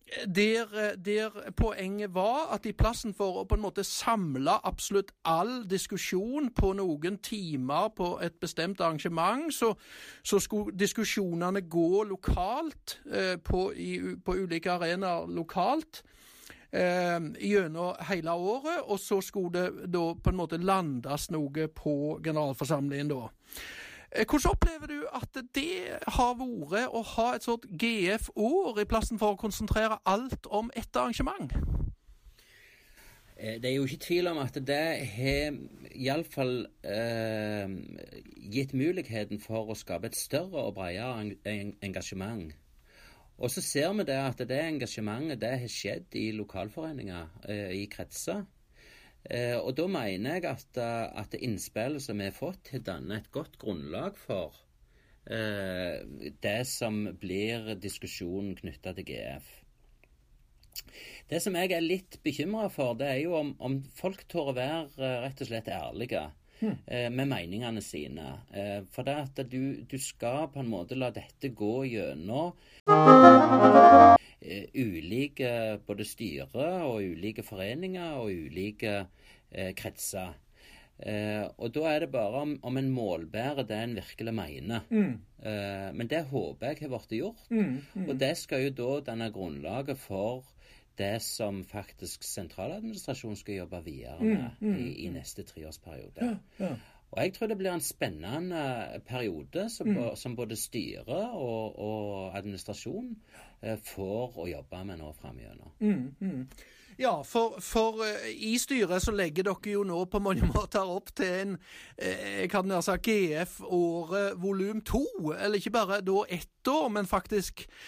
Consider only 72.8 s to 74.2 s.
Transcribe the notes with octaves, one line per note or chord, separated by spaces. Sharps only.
D#3 G#4
C4 G#4
A#2 F4
A#2 D#4
C4
G#3
C4
A#3 C#4
F4
F#2 C#4
D#4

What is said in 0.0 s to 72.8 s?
der, der, poenget var at i plassen for å på en måte samle absolutt all diskusjon på noen timer på et bestemt arrangement, så, så skulle diskusjonene gå lokalt uh, på, i, på ulike arenaer lokalt eh, gjennom hele året, og så skulle det da på en måte landes noe på generalforsamlingen da. Eh, hvordan opplever du at det har vært å ha et sånt GF-år i plassen for å konsentrere alt om ett arrangement? Eh, det er jo ikke tvil om at det har iallfall eh, gitt muligheten for å skape et større og bredere engasjement og så ser vi det at det engasjementet det har skjedd i lokalforeninger, eh, i kretser. Eh, og da mener jeg at, eh, at innspillet som vi har fått, har dannet et godt grunnlag for det som blir diskusjonen knytta til GF. Det som jeg er litt bekymra for, det er jo om, om folk tør å være rett og slett ærlige. Hmm. med meningene sine. For det at du, du, skal på en måte la dette gå gjennom